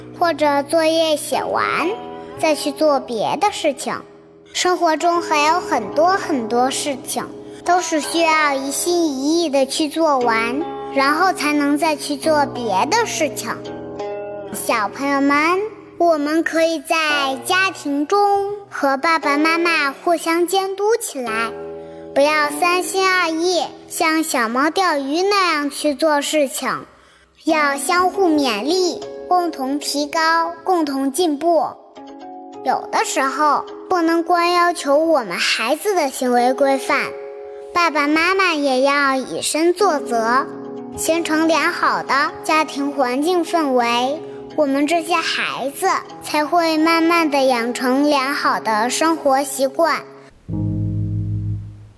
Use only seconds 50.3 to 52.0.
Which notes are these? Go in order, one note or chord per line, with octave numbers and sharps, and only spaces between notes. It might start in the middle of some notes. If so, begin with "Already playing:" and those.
A1 G#2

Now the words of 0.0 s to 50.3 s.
或者作业写完，再去做别的事情。生活中还有很多很多事情，都是需要一心一意的去做完，然后才能再去做别的事情。小朋友们，我们可以在家庭中和爸爸妈妈互相监督起来，不要三心二意，像小猫钓鱼那样去做事情，要相互勉励。共同提高，共同进步。有的时候不能光要求我们孩子的行为规范，爸爸妈妈也要以身作则，形成良好的家庭环境氛围。我们这些孩子才会慢慢的养成良好的生活习惯，